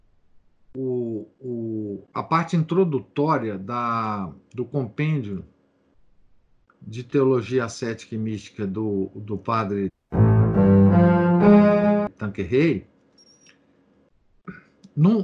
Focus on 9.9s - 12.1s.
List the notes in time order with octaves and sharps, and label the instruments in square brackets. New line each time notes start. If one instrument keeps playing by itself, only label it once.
[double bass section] A1
G2
F3
G#3